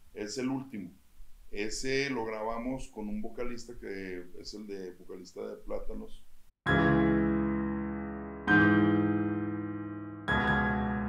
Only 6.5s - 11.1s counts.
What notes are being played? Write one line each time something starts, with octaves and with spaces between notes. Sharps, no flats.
C#2 C#3 E3 G#6
G#2 E3 G6
C#2 B2 G#6
G#6